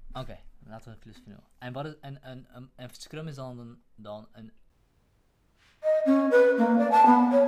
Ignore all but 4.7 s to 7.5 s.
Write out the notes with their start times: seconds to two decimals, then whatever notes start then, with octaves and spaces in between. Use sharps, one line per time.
5.83 D#5
6.06 C#4
6.31 B4
6.58 A#3
6.78 D5
6.91 A5
7.06 B3
7.32 C#5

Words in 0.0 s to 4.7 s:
Oké, laten we een filosofie noemen. En, wat is, en, en, en, en Scrum is dan een, dan een